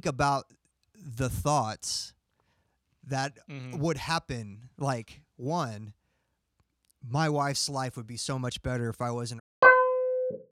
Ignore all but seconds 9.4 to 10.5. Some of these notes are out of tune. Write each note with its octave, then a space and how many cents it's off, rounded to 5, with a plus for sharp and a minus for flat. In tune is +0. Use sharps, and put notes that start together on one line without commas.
C5 -45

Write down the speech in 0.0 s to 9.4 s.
about the thoughts that Mhm. would happen. Like one, my wife's life would be so much better if I wasn't